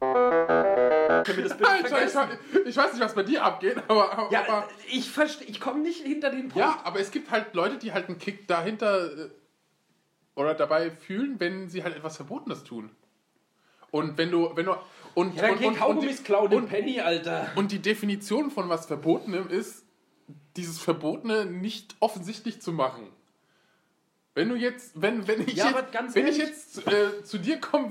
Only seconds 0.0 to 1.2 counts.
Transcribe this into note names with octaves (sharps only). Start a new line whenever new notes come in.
C3
B3
E3
E2
G3
B2
D#3
E2